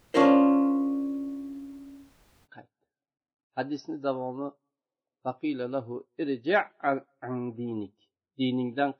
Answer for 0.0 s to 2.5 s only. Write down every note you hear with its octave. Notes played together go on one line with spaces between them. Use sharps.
C#4 D4 F4 A#4 C5